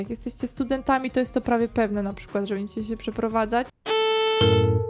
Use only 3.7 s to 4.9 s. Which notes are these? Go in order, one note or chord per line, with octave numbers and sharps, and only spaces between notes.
A4
F#2 A2 A#4